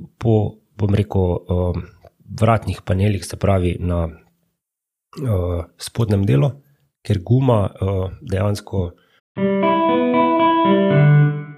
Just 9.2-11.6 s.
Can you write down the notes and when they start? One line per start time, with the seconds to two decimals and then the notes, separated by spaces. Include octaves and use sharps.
9.38 G3
9.63 E4
9.89 B3
10.14 E4
10.40 E4
10.65 G3
10.90 D3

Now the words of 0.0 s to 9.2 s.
po, bom rekel, um, vratnih panelih, se pravi na uh, spodnjem delu, ker guma uh, dejansko.